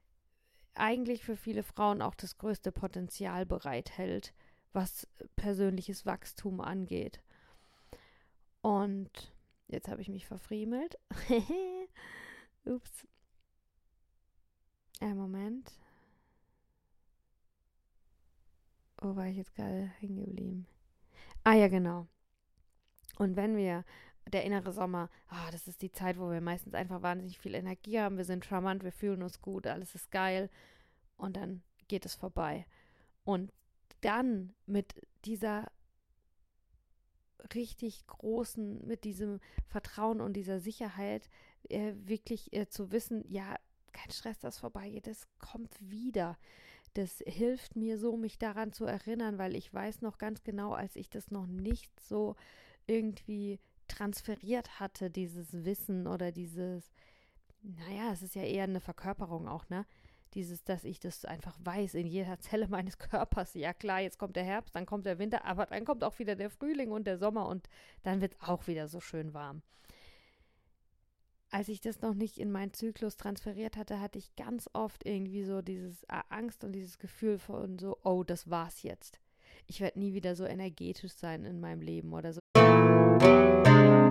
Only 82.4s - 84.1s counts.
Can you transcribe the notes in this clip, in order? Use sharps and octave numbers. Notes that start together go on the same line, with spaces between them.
A#2 E3 A3
E2 F#3 G4
C3 G#3 D4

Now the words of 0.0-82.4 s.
eigentlich für viele Frauen auch das größte Potenzial bereithält, was persönliches Wachstum angeht. Und jetzt habe ich mich verfriemelt. Ups. Ein Moment. Wo war ich jetzt gerade hängen geblieben? Ah ja, genau. Und wenn wir der innere Sommer, ah, das ist die Zeit, wo wir meistens einfach wahnsinnig viel Energie haben, wir sind charmant, wir fühlen uns gut, alles ist geil und dann geht es vorbei. Und dann mit dieser richtig großen, mit diesem Vertrauen und dieser Sicherheit äh, wirklich äh, zu wissen, ja, kein Stress, das vorbeigeht, das kommt wieder. Das hilft mir so, mich daran zu erinnern, weil ich weiß noch ganz genau, als ich das noch nicht so irgendwie transferiert hatte, dieses Wissen oder dieses, naja, es ist ja eher eine Verkörperung auch, ne? Dieses, dass ich das einfach weiß in jeder Zelle meines Körpers. Ja klar, jetzt kommt der Herbst, dann kommt der Winter, aber dann kommt auch wieder der Frühling und der Sommer und dann wird es auch wieder so schön warm. Als ich das noch nicht in meinen Zyklus transferiert hatte, hatte ich ganz oft irgendwie so dieses Angst und dieses Gefühl von so, oh, das war's jetzt ich werde nie wieder so energetisch sein in meinem Leben oder so.